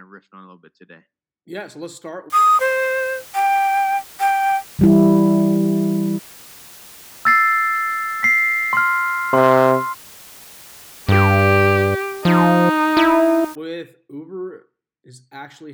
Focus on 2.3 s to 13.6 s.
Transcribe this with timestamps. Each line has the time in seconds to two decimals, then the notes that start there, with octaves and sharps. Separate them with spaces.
2.33 D#6
2.60 C5
3.35 G5
4.20 G5
4.79 E3 G3 E4
7.25 E6 A6 C7
8.23 B6 C7
8.73 C6 F6
9.33 C3 C6
11.09 G2 G4
12.25 F3 D#4
12.97 E4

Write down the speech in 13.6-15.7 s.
with Uber is actually